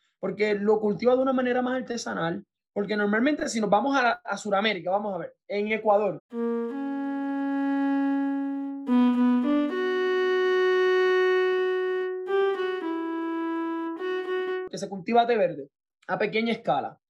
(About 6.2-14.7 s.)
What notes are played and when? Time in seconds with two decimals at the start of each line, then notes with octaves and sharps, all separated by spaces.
6.33 A#3
6.76 C#4
8.88 B3
9.17 B3
9.45 D4
9.73 F#4
12.28 G4
12.56 F#4
12.85 E4
13.98 F#4
14.27 F#4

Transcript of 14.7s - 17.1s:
que se cultiva té verde a pequeña escala,